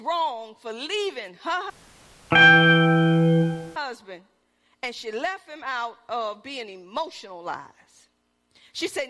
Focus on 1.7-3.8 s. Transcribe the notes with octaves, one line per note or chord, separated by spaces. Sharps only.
E3 G5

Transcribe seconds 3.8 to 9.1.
husband and she left him out of being emotionalized. She said,